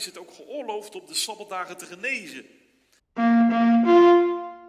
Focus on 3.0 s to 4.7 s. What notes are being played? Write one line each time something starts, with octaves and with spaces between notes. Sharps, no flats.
A#3
A#3
F4